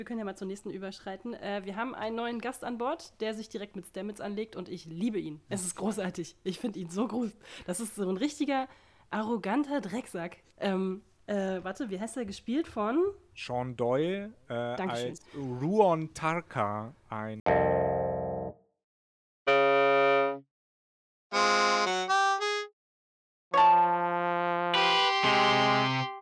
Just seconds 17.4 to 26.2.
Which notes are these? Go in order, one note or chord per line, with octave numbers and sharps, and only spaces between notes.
C2 F2
C#3
G#3 C4 F4
F#3 F#5
G4
G#4
F3 C#5 A5
G4 B4 C6
C3 G#3